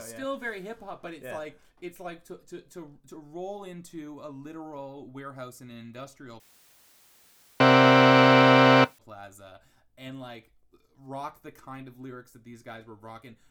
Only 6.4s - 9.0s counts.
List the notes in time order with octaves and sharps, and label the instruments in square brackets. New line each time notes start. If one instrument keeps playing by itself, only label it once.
[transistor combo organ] C3 C4 A#4 D5 E5 F#5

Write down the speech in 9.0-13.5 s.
plaza and like rock the kind of lyrics that these guys were rocking.